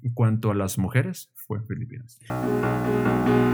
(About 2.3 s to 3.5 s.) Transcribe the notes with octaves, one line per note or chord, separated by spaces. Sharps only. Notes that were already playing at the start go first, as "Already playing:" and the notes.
Already playing: B1
B2 G#3
B1
B2 G#3
B1
B2 G#3